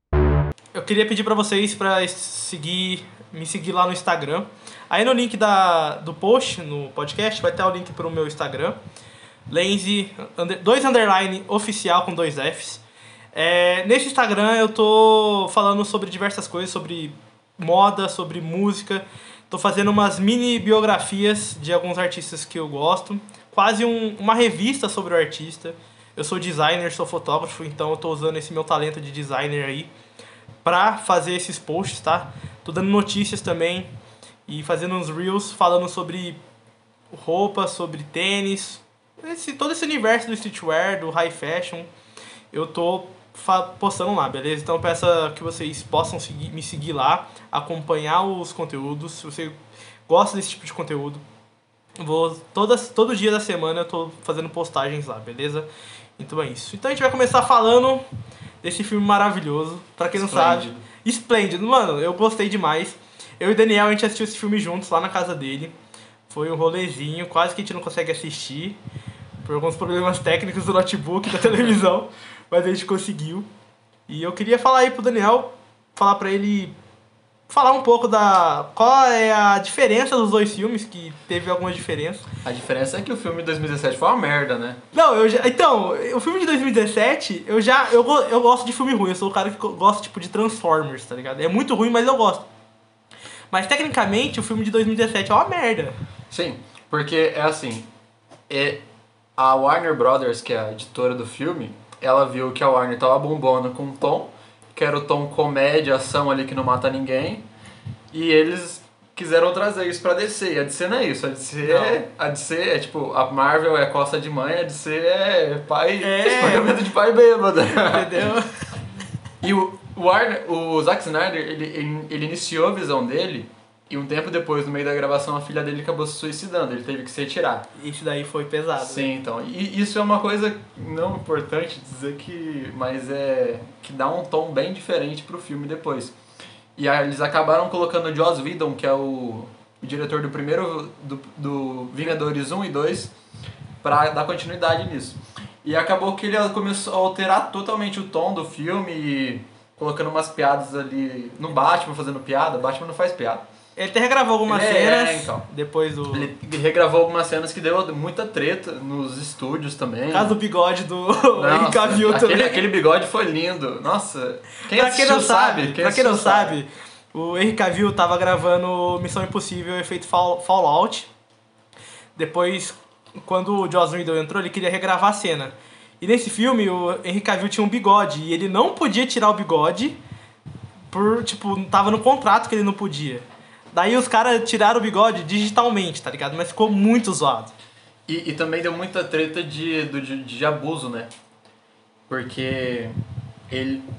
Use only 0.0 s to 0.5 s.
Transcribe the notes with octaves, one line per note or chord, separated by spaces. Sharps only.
D2